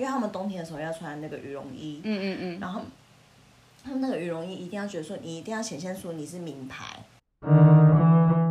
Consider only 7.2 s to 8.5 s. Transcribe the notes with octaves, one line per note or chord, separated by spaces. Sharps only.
D3 D#3
E3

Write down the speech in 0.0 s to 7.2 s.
为他们冬天的时候要穿那个羽绒衣，嗯嗯嗯。然后他们那个羽绒衣一定要觉得说，你一定要显现出你是名牌，